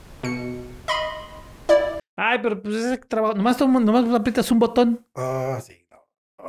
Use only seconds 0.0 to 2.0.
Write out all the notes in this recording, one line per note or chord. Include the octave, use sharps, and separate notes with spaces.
B2 C#7
D#5 B5 C6
E4 D5